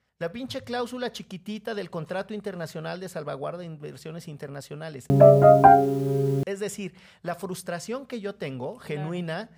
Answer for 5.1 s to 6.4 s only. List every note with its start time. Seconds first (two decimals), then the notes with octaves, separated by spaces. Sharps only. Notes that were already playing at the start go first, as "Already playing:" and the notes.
Already playing: C#3 G3 C#4
5.20 D5 E5
5.42 D#5 F5
5.64 F5 G5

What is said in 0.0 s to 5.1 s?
La pinche cláusula chiquitita del contrato internacional de salvaguarda de inversiones internacionales.